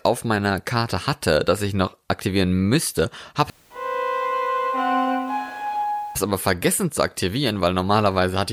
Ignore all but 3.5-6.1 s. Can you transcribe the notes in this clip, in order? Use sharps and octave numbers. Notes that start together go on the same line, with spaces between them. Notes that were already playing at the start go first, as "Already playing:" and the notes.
B4 C5
C4 F#5
G#5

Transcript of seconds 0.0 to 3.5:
auf meiner Karte hatte, das ich noch aktivieren müsste, habe